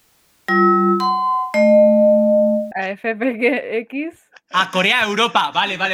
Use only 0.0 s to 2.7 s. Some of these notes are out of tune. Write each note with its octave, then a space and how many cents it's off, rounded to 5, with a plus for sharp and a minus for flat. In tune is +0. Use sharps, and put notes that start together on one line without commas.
G3 -25 F4 +0 E6 -30
F#5 +15 C6 -30
A3 -10 D#5 -30